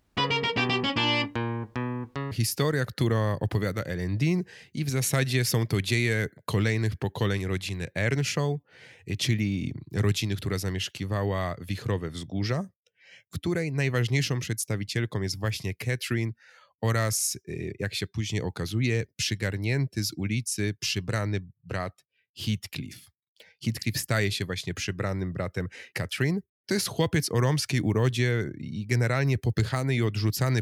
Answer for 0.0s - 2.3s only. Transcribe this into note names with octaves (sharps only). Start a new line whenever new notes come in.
C#3 B4
A#4
A#4
B2 G4
G4
C#4
A#2 D4
A#2
B2
C#3